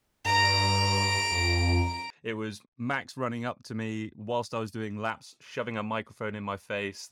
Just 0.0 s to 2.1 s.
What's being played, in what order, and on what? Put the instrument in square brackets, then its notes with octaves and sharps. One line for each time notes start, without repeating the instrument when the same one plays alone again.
[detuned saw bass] G2 [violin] A#5 D7
[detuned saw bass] F2